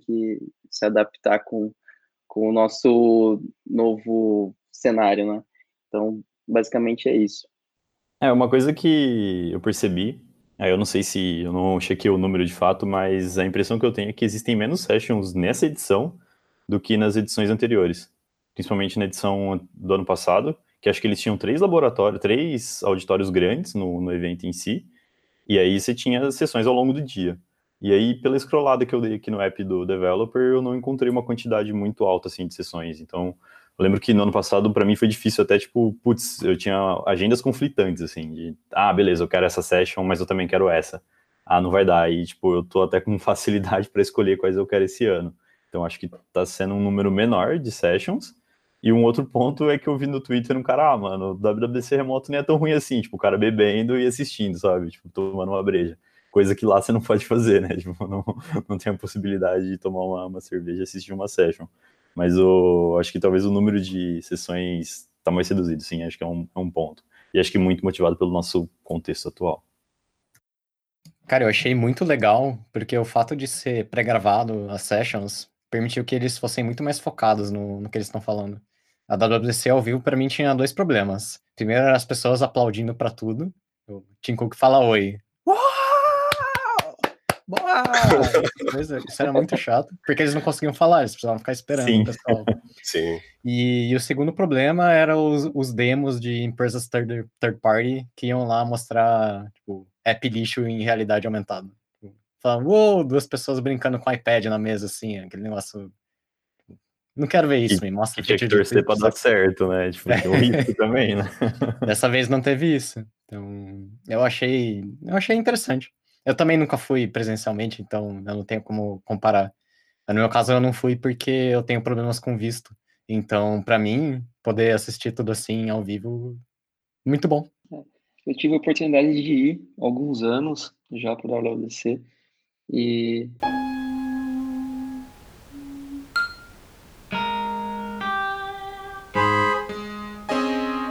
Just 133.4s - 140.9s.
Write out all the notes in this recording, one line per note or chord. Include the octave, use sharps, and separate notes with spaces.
C4 G#5
C#4
F6
G#3 A#4
G4
G#2 G#4 C5 B5
G#3
C4 C#4 G#4 D#5 G#5